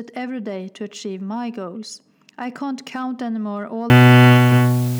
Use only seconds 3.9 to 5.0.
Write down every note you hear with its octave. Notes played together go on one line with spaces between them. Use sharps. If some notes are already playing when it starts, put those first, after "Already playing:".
Already playing: B2